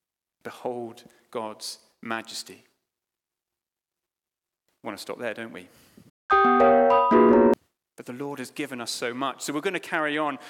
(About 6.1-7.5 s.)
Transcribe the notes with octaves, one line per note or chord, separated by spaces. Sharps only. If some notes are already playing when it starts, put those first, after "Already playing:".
G4 G5 D#6 G6
B3 F#5
A#4 C#5 F5 G5
B5 D#6
A#3 D#4 F4 F#4 G#4 B4
B3 C#5 A#5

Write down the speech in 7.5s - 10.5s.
But the Lord has given us so much. So we're going to carry on.